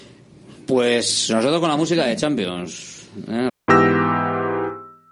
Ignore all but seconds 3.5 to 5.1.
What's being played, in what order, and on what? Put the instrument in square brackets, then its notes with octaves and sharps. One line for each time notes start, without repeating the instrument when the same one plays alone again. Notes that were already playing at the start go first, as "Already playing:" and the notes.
[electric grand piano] G#2 E3 B3 G4 E6 A#6